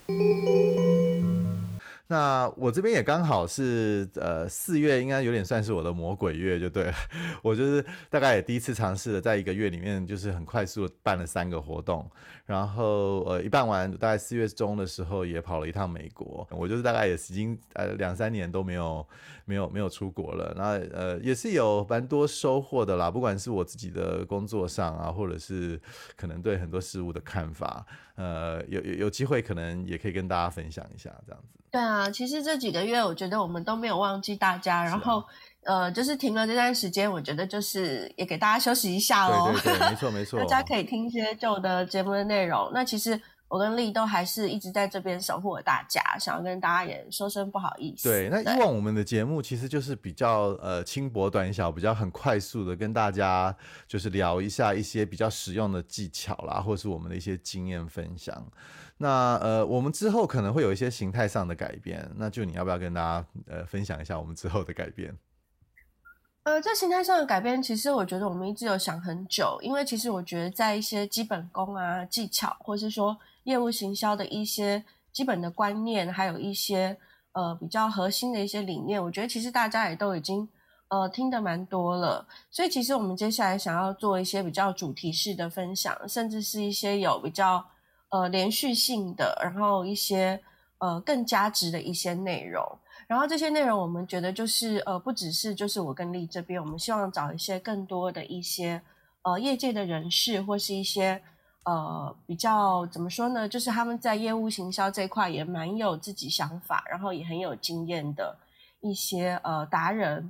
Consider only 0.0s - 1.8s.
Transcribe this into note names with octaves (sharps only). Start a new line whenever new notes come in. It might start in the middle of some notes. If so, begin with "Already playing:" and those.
F3 G4
G#4
F3 G4
B4
F3 G#4
F3 B4
F3
G#2
G#2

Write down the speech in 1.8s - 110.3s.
那我这边也刚好是呃四月，应该有点算是我的魔鬼月，就对了。我就是大概也第一次尝试了，在一个月里面，就是很快速的办了三个活动，然后呃一办完，大概四月中的时候也跑了一趟美国。我就是大概也已经呃两三年都没有没有没有出国了，那呃。也是有蛮多收获的啦，不管是我自己的工作上啊，或者是可能对很多事物的看法，呃，有有有机会可能也可以跟大家分享一下这样子。对啊，其实这几个月我觉得我们都没有忘记大家，然后、啊、呃，就是停了这段时间，我觉得就是也给大家休息一下喽。对对对，没错没 错，大家可以听一些旧的节目的内容。那其实。我跟丽都还是一直在这边守护着大家，想要跟大家也说声不好意思。对，那以往我们的节目其实就是比较呃轻薄短小，比较很快速的跟大家就是聊一下一些比较实用的技巧啦，或是我们的一些经验分享。那呃，我们之后可能会有一些形态上的改变，那就你要不要跟大家呃分享一下我们之后的改变？呃，在形态上的改变，其实我觉得我们一直有想很久，因为其实我觉得在一些基本功啊、技巧，或是说业务行销的一些基本的观念，还有一些呃比较核心的一些理念，我觉得其实大家也都已经呃听得蛮多了。所以其实我们接下来想要做一些比较主题式的分享，甚至是一些有比较呃连续性的，然后一些呃更加值的一些内容。然后这些内容，我们觉得就是呃，不只是就是我跟丽这边，我们希望找一些更多的一些呃业界的人士，或是一些呃比较怎么说呢，就是他们在业务行销这一块也蛮有自己想法，然后也很有经验的一些呃达人。